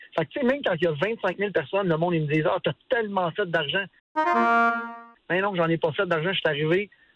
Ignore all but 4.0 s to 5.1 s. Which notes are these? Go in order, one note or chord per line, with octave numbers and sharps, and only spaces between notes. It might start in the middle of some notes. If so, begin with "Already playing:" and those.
D#4
F4
A#3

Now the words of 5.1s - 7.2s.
Mais non, j'en ai pas fait d'argent, je suis arrivé,